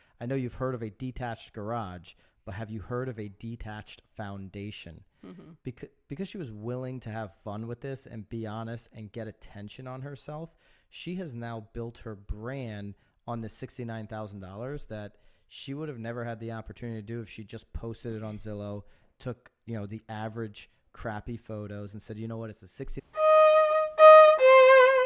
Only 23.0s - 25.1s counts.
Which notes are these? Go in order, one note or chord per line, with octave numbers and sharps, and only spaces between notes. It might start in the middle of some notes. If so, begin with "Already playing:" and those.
D#5
D#5
C5